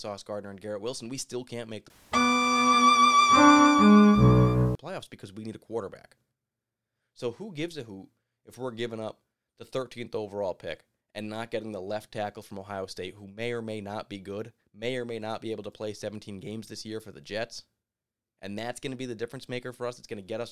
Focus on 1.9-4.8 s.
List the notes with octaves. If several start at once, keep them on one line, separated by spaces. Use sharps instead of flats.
B3 D6
C4 D4
G#3
B1